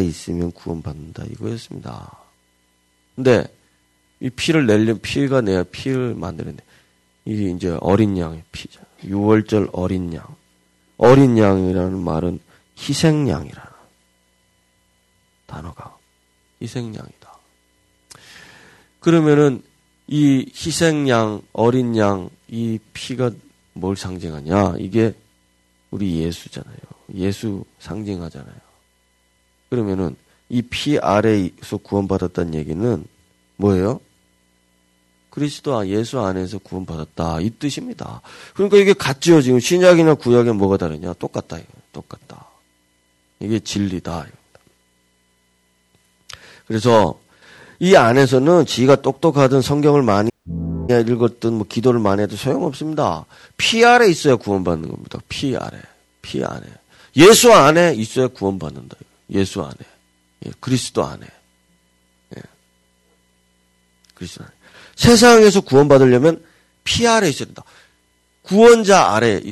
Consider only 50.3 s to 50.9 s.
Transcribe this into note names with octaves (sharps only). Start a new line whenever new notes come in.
E2 C3 E3 A3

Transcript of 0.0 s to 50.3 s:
있으면 구원받는다 이거였습니다. 근데 이 피를 내려면 피가 내야 피를 만드는데 이게 이제 어린 양의 피죠. 6월절 어린 양. 어린 양이라는 말은 희생양이라는 단어가 희생양이다. 그러면은 이 희생양, 어린 양, 이 피가 뭘 상징하냐? 이게 우리 예수잖아요. 예수 상징하잖아요. 그러면은 이피 아래에서 구원받았다는 얘기는 뭐예요? 그리스도 아, 예수 안에서 구원받았다 이 뜻입니다. 그러니까 이게 같죠 지금 신약이나 구약에 뭐가 다르냐? 똑같다 똑같다. 이게 진리다. 그래서 이 안에서는 지가 똑똑하든 성경을 많이